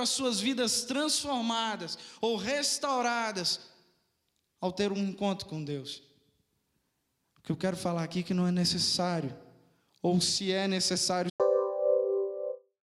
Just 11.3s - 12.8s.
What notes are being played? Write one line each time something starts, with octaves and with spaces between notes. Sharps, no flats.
G4 B4 C5 D5